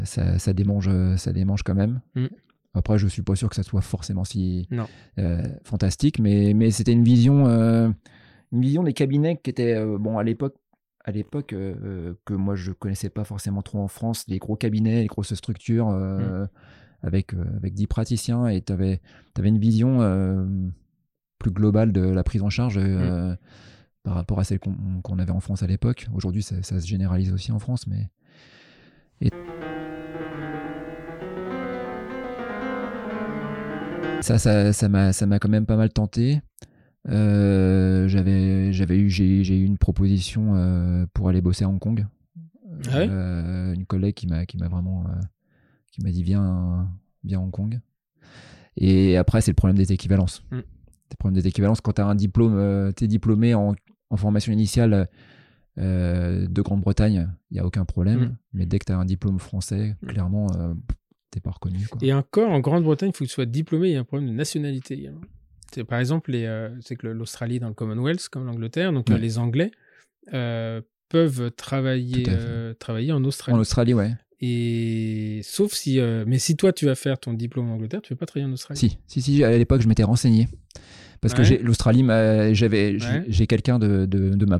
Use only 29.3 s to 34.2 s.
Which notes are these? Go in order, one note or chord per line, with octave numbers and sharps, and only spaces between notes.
F3
E3
D#3
E3
D#3
D3
D#3
D#3
E3
E3
F#3
F#3
B3
C4
B3
B3
A3
C4
B3
A#3
G#3
C4
B3
A#3
A3
G#3
A3
G#3
D3
D3
D3
D#3
E3
F3
D#3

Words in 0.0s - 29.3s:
ça, démange, ça démange quand même. Mhm. Après, je suis pas sûr que ça soit forcément si euh, fantastique, mais, mais c'était une vision, euh, une vision des cabinets qui était bon à l'époque, à l'époque que moi je connaissais pas forcément trop en France, les gros cabinets, les grosses structures mhm. avec avec 10 praticiens, et tu avais, avais, une vision plus globale de la prise en charge par rapport à celle qu'on avait en France à l'époque. Aujourd'hui, ça, se généralise aussi en France, mais et